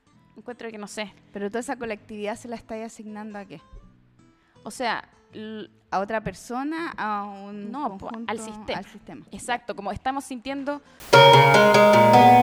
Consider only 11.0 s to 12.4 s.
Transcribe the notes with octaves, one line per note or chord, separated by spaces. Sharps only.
C#3 A#4
C#3
G#3
G#3
A#2
B3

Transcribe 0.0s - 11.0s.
encuentro que no sé. Pero toda esa colectividad se la estáis asignando a qué? O sea, ¿A otra persona? ¿A un No, conjunto? al sistema. Al sistema. exacto, como estamos sintiendo,